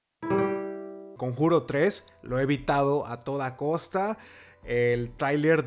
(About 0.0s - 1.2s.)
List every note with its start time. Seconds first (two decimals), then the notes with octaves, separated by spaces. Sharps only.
0.22 E4
0.30 G3
0.38 G4